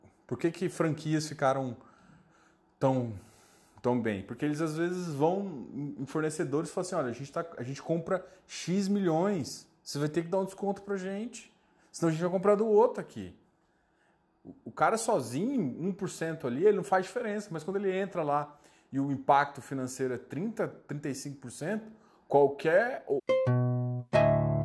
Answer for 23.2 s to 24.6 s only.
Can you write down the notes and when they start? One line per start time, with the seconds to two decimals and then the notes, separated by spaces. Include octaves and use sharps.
23.29 C5
23.47 B2
24.13 D2 A2 D#5 E5 G#5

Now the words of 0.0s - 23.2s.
por que, que franquias ficaram tão tão bem? Porque eles às vezes vão em fornecedores e falam assim, olha, a gente, tá, a gente compra X milhões, você vai ter que dar um desconto pra gente, senão a gente vai comprar do outro aqui o cara sozinho, 1% ali, ele não faz diferença, mas quando ele entra lá e o impacto financeiro é 30%, 35%, qualquer,